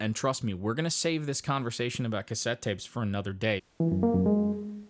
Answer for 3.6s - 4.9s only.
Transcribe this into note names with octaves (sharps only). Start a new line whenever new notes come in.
E3
F#2
A#3
F#2
G#3